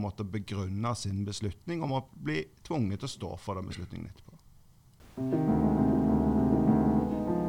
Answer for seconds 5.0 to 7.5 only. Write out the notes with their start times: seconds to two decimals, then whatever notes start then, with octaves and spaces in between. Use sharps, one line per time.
5.17 C3
5.32 D#3
5.48 D2
5.63 G#3
5.77 C3
5.92 D#3
6.08 D2
6.22 G#3
6.37 C3
6.52 D#3
6.67 D2
6.82 G#3
6.97 B3
7.12 D#4
7.27 F3